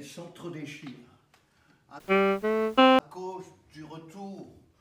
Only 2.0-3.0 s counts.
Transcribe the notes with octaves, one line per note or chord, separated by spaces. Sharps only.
G3
A3
C4